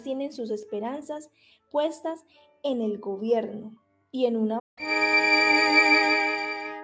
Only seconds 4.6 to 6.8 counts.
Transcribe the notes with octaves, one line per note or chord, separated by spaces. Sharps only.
D#4 G#4 D7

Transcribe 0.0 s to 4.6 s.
tienen sus esperanzas puestas en el gobierno, y en una